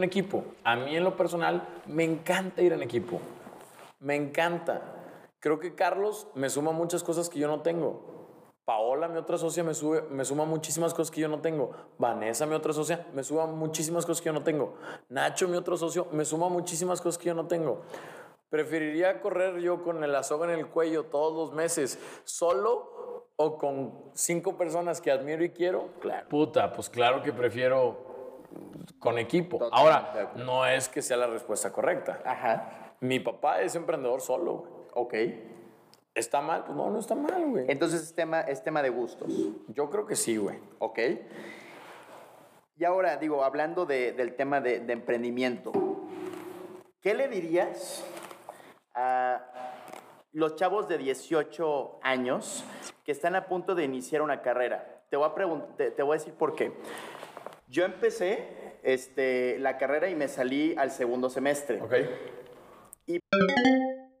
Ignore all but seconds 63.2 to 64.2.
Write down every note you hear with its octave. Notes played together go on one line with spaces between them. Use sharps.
G3
F#3
C#4
B3
C4